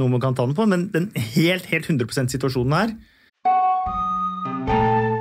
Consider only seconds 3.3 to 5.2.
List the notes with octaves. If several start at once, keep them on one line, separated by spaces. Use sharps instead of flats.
F#5 C#6
F#3 D#6
C3
A#2 A3 A4 G5 A5 A#5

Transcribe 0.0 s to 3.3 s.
noe man kan ta den på, men den helt, helt 100% situasjonen her